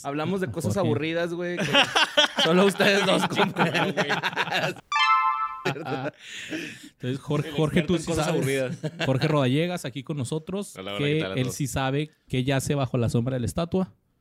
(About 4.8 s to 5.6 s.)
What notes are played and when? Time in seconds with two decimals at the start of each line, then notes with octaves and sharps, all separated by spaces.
4.92 D6
4.96 A5
4.99 C6
5.03 E6